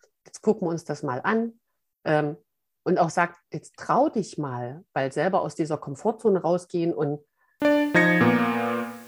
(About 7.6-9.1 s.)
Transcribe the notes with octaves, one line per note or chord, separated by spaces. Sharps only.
D4 D5
F3 D#4 G#6 A#6 C#7
A#2 A#3 B3